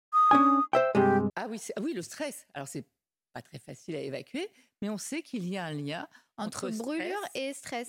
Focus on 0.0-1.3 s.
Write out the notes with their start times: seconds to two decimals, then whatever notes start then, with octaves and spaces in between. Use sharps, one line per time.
0.13 D#6
0.31 C#4 D4 G#5
0.73 C5 E5 G5
0.95 G2 C3 G#3 G4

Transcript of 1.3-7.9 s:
Ah oui, ah oui, le stress. Alors c'est pas très facile à évacuer, mais on sait qu'il y a un lien entre, brûlure et stress.